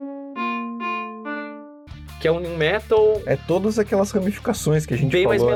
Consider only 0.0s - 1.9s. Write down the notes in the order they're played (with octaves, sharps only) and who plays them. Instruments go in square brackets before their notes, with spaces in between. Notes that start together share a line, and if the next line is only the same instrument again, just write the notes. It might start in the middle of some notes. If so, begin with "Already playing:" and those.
Already playing: [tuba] C#4
[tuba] A#3 [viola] F4
[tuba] A3 [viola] F4
[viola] D4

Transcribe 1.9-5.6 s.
Que é um new metal É todas aquelas ramificações que a gente bem mais falou,